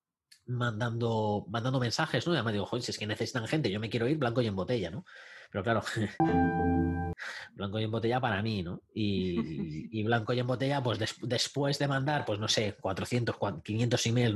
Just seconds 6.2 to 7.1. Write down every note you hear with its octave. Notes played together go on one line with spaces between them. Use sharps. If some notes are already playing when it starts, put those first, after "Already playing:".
Already playing: E3 G5
F2
F2
F2
E3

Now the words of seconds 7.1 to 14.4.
blanco y en botella para mí, ¿no? Y, blanco y en botella, pues después de mandar, pues no sé, 400, 500 emails,